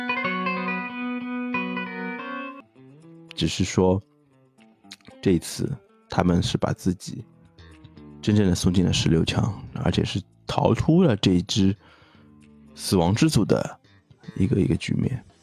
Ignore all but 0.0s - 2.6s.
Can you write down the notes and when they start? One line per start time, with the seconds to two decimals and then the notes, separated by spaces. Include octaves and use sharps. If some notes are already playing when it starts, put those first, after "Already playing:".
Already playing: B3
0.09 B4
0.17 C5
0.24 F#3 C#5
0.46 C5
0.57 B3
0.68 B4
0.90 B3
1.21 B3
1.54 F#3 B4
1.77 B4
1.86 B3 A#4
2.19 C#4 C5